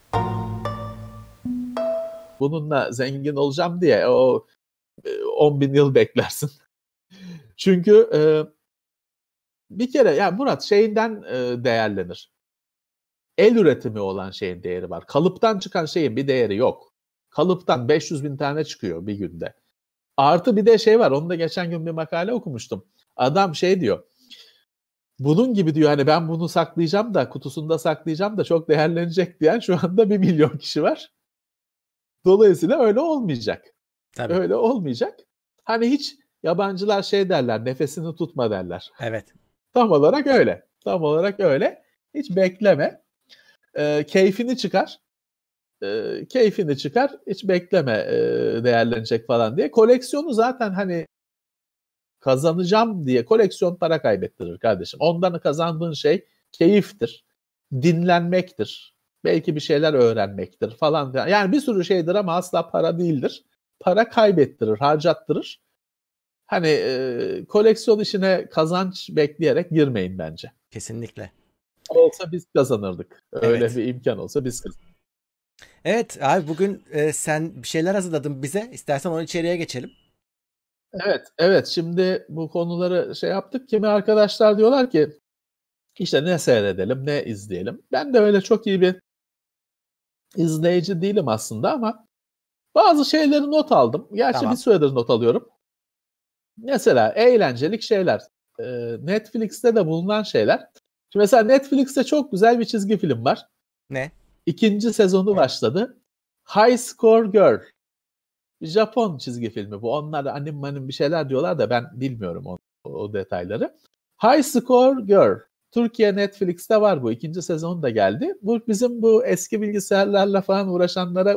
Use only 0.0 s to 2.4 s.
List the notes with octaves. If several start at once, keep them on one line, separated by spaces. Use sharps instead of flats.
G#1 A2 F3 F#3 F4 A#4
D5
B3
E5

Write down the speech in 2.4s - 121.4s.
bununla zengin olacağım diye o 10 e, bin yıl beklersin. Çünkü e, bir kere ya Murat şeyinden e, değerlenir. El üretimi olan şeyin değeri var. Kalıptan çıkan şeyin bir değeri yok. Kalıptan 500 bin tane çıkıyor bir günde. Artı bir de şey var. Onu da geçen gün bir makale okumuştum. Adam şey diyor bunun gibi diyor hani ben bunu saklayacağım da kutusunda saklayacağım da çok değerlenecek diyen şu anda bir milyon kişi var. Dolayısıyla öyle olmayacak. Tabii. Öyle olmayacak. Hani hiç yabancılar şey derler nefesini tutma derler. Evet. Tam olarak öyle. Tam olarak öyle. Hiç bekleme. E, keyfini çıkar. E, keyfini çıkar. Hiç bekleme e, değerlenecek falan diye. Koleksiyonu zaten hani kazanacağım diye koleksiyon para kaybettirir kardeşim. Ondan kazandığın şey keyiftir, dinlenmektir, belki bir şeyler öğrenmektir falan. Yani bir sürü şeydir ama asla para değildir. Para kaybettirir, harcattırır. Hani e, koleksiyon işine kazanç bekleyerek girmeyin bence. Kesinlikle. Olsa biz kazanırdık. Öyle evet. bir imkan olsa biz kazanırdık. Evet abi bugün e, sen bir şeyler hazırladın bize. İstersen onu içeriye geçelim. Evet, evet. Şimdi bu konuları şey yaptık. Kimi arkadaşlar diyorlar ki işte ne seyredelim, ne izleyelim. Ben de öyle çok iyi bir izleyici değilim aslında ama bazı şeyleri not aldım. Gerçi tamam. bir süredir not alıyorum. Mesela eğlencelik şeyler. Netflix'te de bulunan şeyler. Şimdi mesela Netflix'te çok güzel bir çizgi film var. Ne? İkinci sezonu başladı. High Score Girl. Japon çizgi filmi bu. Onlar anim manim bir şeyler diyorlar da ben bilmiyorum o, o detayları. High Score Girl. Türkiye Netflix'te var bu. ikinci sezon da geldi. Bu bizim bu eski bilgisayarlarla falan uğraşanlara